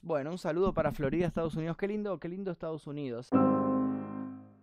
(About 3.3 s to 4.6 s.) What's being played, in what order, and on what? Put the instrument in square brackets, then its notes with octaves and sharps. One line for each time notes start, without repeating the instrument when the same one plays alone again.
[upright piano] G#1 G#2 G3 C4 C5 E6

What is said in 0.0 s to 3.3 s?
Bueno, un saludo para Florida, Estados Unidos. Qué lindo, qué lindo Estados Unidos.